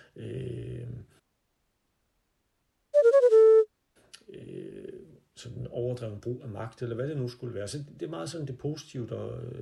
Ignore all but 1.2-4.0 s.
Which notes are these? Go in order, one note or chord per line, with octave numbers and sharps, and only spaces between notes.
D5
A#4
C#5
B4
A4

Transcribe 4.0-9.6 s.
øh, sådan overdreven brug af magt, eller hvad det nu skulle være. Så det er meget sådan det positive, der,